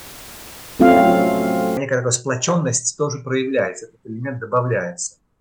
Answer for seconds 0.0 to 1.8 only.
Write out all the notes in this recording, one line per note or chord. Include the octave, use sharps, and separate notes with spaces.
F#3 A3 C4 C#4 F4 F5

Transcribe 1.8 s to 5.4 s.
некая сплоченность тоже проявляется, этот элемент добавляется.